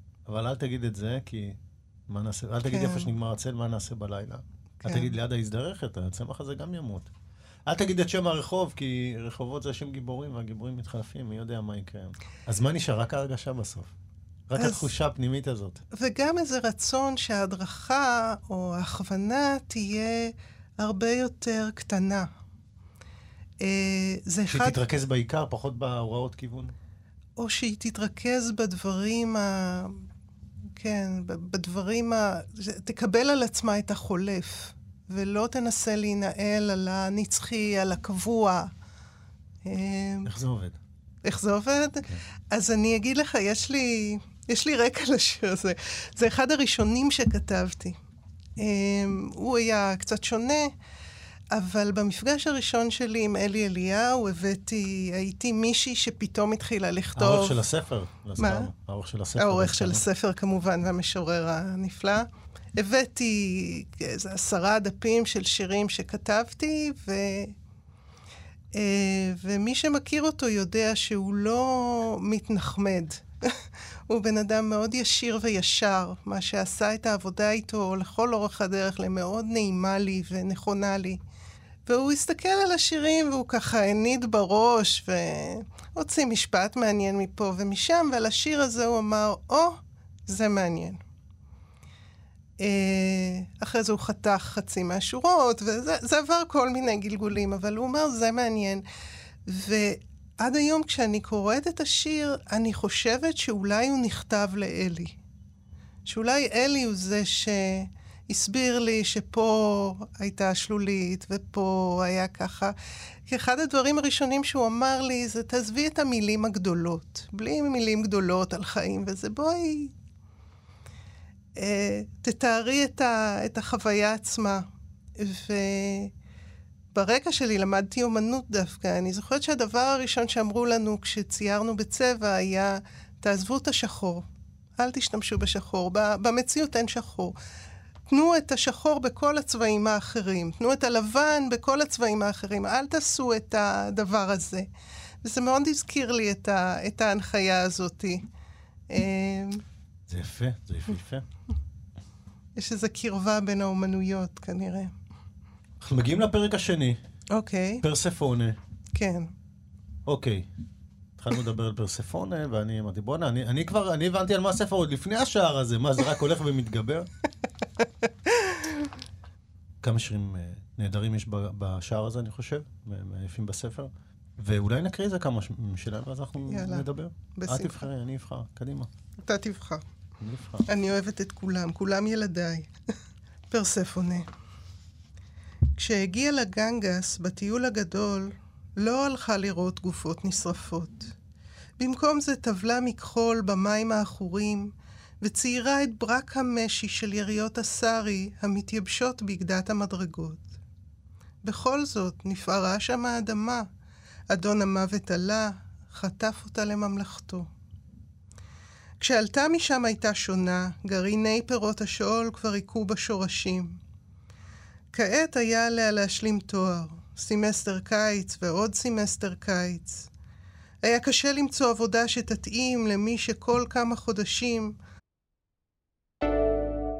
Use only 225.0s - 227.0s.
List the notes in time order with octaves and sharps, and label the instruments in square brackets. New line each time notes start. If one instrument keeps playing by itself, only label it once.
[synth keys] G#1 D4 A4 D5 E5 F#5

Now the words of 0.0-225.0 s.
אבל אל תגיד את זה, כי מה נעשה, אל תגיד כן. איפה שנגמר הצל, מה נעשה בלילה. כן. אל תגיד ליד ההזדרכת, הצמח הזה גם ימות. אל תגיד את שם הרחוב, כי רחובות זה שם גיבורים, והגיבורים מתחלפים, מי יודע מה יקרה. אז מה נשאר? רק ההרגשה בסוף. רק אז- התחושה הפנימית הזאת. וגם איזה רצון שההדרכה או ההכוונה תהיה הרבה יותר קטנה. אה, זה אחד, שתתרכז בעיקר, פחות בהוראות כיוון. או שהיא תתרכז בדברים ה... כן, בדברים ה... תקבל על עצמה את החולף, ולא תנסה להינעל על הנצחי, על הקבוע. אה, איך זה עובד? איך זה עובד? כן. אז אני אגיד לך, יש לי, יש לי רקע לשיר הזה. זה אחד הראשונים שכתבתי. אמ, הוא היה קצת שונה, אבל במפגש הראשון שלי עם אלי אליהו הבאתי, הייתי מישהי שפתאום התחילה לכתוב. העורך של הספר. לא מה? העורך של הספר. העורך של. הספר כמובן, והמשורר הנפלא. הבאתי איזה עשרה דפים של שירים שכתבתי, ו... אה, ומי שמכיר אותו יודע שהוא לא מתנחמד. הוא בן אדם מאוד ישיר וישר, מה שעשה את העבודה איתו לכל אורך הדרך למאוד נעימה לי ונכונה לי. והוא הסתכל על השירים והוא ככה הניד בראש והוציא משפט מעניין מפה ומשם, ועל השיר הזה הוא אמר, או, זה מעניין. אה, אחרי זה הוא חתך חצי מהשורות, וזה זה עבר כל מיני גלגולים, אבל הוא אומר, זה מעניין. ועד היום כשאני קוראת את השיר, אני חושבת שאולי הוא נכתב לאלי. שאולי אלי הוא זה שהסביר לי שפה הייתה שלולית, ופה היה ככה. כי אחד הדברים הראשונים שהוא אמר לי זה, תעזבי את המילים הגדולות. בלי מילים גדולות על חיים, וזה בואי... אה, תתארי את, ה, את החוויה עצמה. וברקע שלי למדתי אומנות דווקא. אני זוכרת שהדבר הראשון שאמרו לנו כשציירנו בצבע היה, תעזבו את השחור. אל תשתמשו בשחור. במציאות אין שחור. תנו את השחור בכל הצבעים האחרים. תנו את הלבן בכל הצבעים האחרים. אל תעשו את הדבר הזה. וזה מאוד הזכיר לי את, ה, את ההנחיה הזאתי. אה, זה יפה, זה יפהפה. יש איזו קרבה בין האומנויות, כנראה. אנחנו מגיעים לפרק השני, אוקיי, פרספונה. כן. אוקיי. התחלנו לדבר על פרספונה, ואני אמרתי, בואנה, אני, אני כבר, אני הבנתי על מה הספר עוד לפני השער הזה, מה, זה רק הולך ומתגבר? כמה שירים אה, נהדרים יש בשער הזה, אני חושב, מ- מהיפים בספר. ואולי נקריא איזה כמה שלהם, ואז אנחנו יאללה, נדבר. בשמחה. את תבחרי, אני אבחר, קדימה. אתה תבחר. אני אבחר. אני אוהבת את כולם, כולם ילדיי. פרספונה. כשהגיעה לגנגס בטיול הגדול, לא הלכה לראות גופות נשרפות. במקום זה טבלה מכחול במים העכורים, וציירה את ברק המשי של יריות הסארי המתייבשות בגדת המדרגות. בכל זאת, נפערה שם האדמה. אדון המוות עלה, חטף אותה לממלכתו. כשעלתה משם הייתה שונה, גרעיני פירות השאול כבר היכו בשורשים. כעת היה עליה להשלים תואר, סמסטר קיץ ועוד סמסטר קיץ. היה קשה למצוא עבודה שתתאים למי שכל כמה חודשים